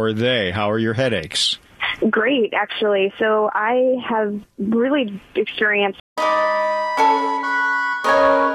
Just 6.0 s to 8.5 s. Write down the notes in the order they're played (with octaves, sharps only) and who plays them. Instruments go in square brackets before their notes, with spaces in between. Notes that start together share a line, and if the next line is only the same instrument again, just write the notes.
[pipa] G#3 D#4 [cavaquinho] D5 D#5 [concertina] B5
[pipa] C#4 A4 G#5
[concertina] B5 C#6 F#6
[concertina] C#4 B4 [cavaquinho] A#4 C#5 G#5 [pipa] D#5